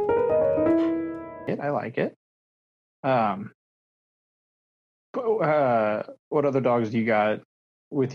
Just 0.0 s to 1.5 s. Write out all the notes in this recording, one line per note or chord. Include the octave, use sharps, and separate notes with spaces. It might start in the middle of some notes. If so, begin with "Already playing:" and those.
Already playing: G#4
A#4
B4
D#5
C#5
D#4
E4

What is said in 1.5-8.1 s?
it. I like it. Um go- uh what other dogs do you got with